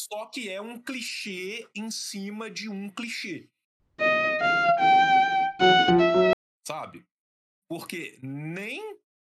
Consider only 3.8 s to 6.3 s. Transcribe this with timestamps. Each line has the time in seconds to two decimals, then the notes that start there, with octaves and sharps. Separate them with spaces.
4.00 D#5
4.41 F5
4.81 G5
5.61 F#3 F#5
5.88 F3
6.01 E5
6.14 F#3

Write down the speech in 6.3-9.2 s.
sabe? Porque nem